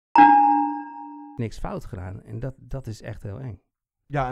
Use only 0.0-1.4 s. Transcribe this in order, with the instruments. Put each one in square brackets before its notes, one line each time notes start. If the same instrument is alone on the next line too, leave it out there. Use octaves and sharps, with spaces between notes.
[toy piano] D4 A#5